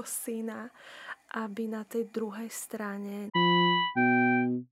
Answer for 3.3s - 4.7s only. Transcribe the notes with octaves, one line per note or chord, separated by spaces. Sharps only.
F3 B5
B2 G5